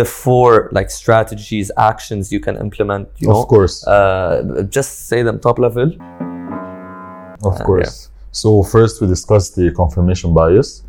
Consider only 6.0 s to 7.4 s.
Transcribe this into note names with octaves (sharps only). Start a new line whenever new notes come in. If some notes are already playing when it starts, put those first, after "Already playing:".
Already playing: F2
F2
G2
F#2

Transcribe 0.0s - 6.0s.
four like strategies actions you can implement you know? of course. Uh, just say them top level.